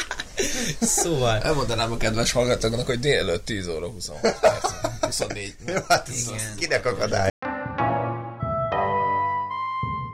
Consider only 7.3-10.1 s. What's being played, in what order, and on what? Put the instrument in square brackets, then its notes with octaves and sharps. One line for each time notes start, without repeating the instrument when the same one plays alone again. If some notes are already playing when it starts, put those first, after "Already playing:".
[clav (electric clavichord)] C4 D4
A#2 E3 C#4
[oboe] E5
[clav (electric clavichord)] G2 D3 D#5 [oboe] B5
[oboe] C6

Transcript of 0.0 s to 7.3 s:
Szóval, Elmondanám a kedves hallgatóknak, hogy délelőtt 10 óra 26 perc. 24. Jó, hát ez Igen. kinek akadály?